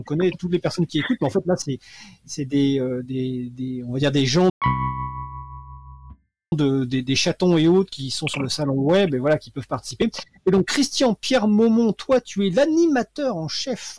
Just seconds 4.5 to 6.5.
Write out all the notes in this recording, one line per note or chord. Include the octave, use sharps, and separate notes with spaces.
C2 B5 C#6